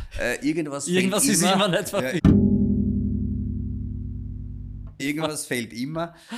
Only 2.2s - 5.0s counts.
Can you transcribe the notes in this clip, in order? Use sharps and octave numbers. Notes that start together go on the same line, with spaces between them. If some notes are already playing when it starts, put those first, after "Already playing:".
G1 C#2